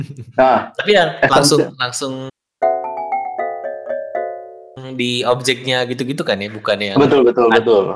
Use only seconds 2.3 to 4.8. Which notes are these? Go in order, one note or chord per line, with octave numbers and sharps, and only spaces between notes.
C#4 F#4 A4 C5 E5 F#5
A5
G#5
G5
F#5
F#4 A4 C5 D#5 F5
C#5 D#5
D5
C#5 D#5
F#4 A4 C5 D#5 F5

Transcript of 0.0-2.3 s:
Nah, Tapi yang langsung langsung